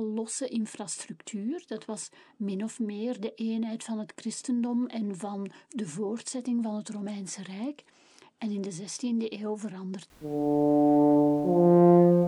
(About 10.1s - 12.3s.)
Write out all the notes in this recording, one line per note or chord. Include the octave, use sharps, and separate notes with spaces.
D3
F3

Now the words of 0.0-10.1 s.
losse infrastructuur. Dat was min of meer de eenheid van het christendom en van de voortzetting van het Romeinse Rijk. En in de 16e eeuw verandert